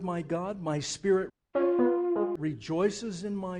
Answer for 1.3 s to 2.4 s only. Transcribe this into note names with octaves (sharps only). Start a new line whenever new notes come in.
C#4 F4
B3
G#3